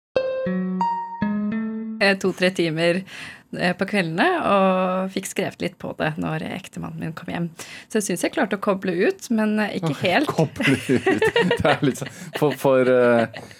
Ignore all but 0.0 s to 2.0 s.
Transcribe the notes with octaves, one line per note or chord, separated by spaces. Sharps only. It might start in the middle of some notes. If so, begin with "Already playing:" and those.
C5
F#3
A#5
G#3
A3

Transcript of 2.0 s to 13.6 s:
to-tre timer på kveldene og fikk skrevet litt på det når ektemannen min kom hjem. Så jeg syns jeg klarte å koble ut, men eh, ikke helt. Koble ut. Er sånn for, for, eh,